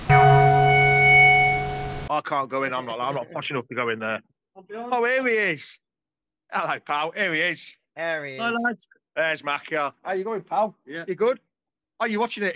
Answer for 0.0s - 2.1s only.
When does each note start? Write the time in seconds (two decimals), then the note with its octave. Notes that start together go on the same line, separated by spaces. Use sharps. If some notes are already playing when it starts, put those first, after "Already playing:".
0.10 C#3 F#5